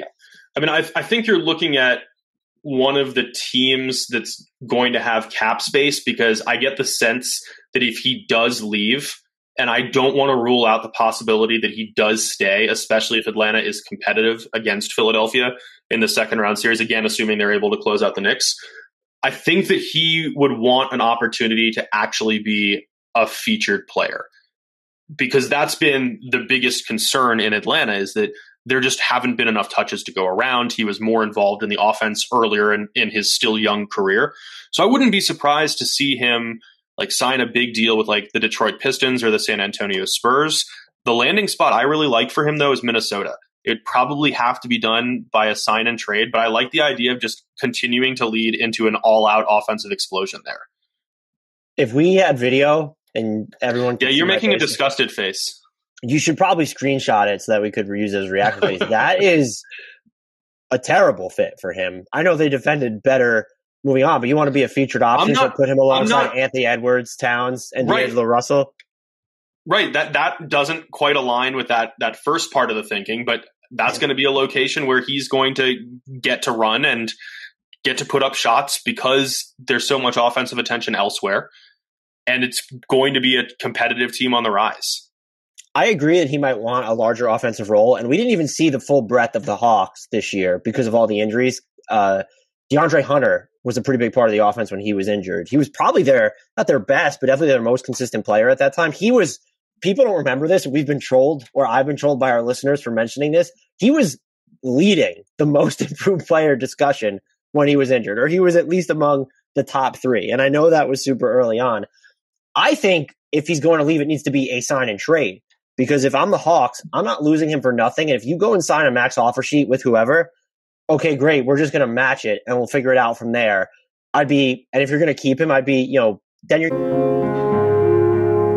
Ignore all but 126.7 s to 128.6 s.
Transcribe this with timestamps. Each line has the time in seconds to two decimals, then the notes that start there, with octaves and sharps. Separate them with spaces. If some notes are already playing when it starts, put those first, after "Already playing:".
Already playing: C#3 F3 C4
126.92 C#3
127.22 G#3
127.52 G#2
127.82 F3
128.13 G#3